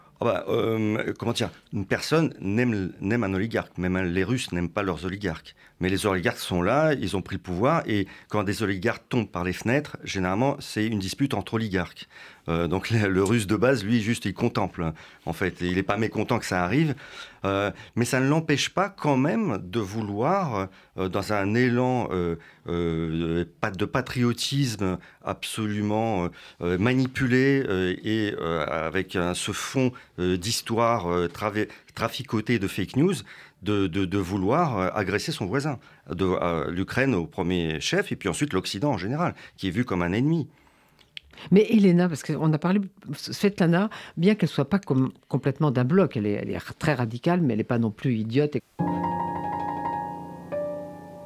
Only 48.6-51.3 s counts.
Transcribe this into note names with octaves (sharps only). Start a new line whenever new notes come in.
G1 F2 D3 F3 G#5
A#5
G#5
A#5
G#5
A#5
G#5
A#5
G#5
A#5
G#5
A#5
G#5
A#5
G#5
D5